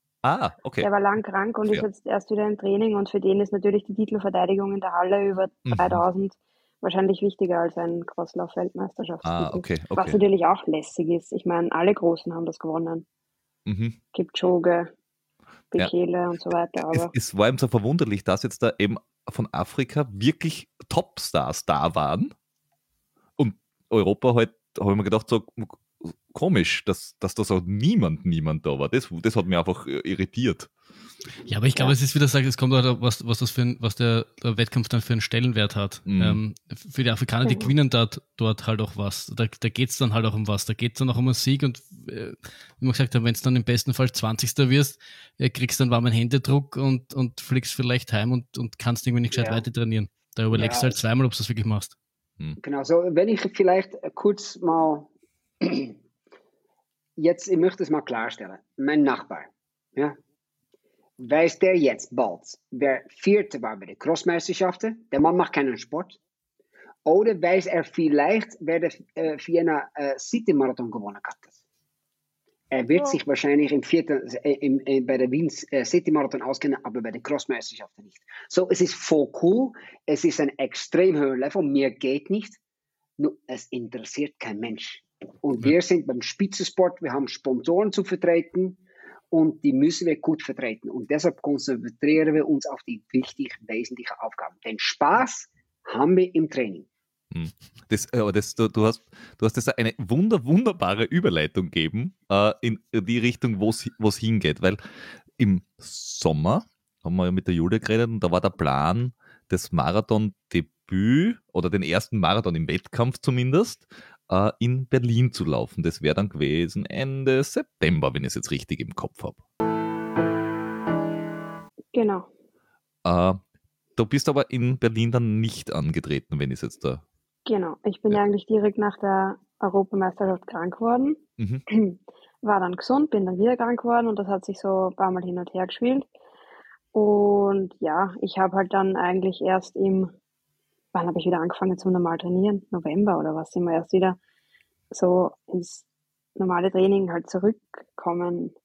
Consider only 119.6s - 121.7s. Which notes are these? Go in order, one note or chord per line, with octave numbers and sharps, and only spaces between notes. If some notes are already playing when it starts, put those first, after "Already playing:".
Already playing: A2 E3 A3 E4 A4 B4
A2 E3 A3 E4 B4
E3 G#3 D4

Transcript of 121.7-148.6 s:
Genau. Äh, du bist aber in Berlin dann nicht angetreten, wenn ich es jetzt da. Genau, ich bin ja. eigentlich direkt nach der Europameisterschaft krank geworden. Mhm. War dann gesund, bin dann wieder krank geworden und das hat sich so ein paar Mal hin und her gespielt. Und ja, ich habe halt dann eigentlich erst im, wann habe ich wieder angefangen zum normal trainieren? November oder was sind wir erst wieder so ins normale Training halt zurückkommen.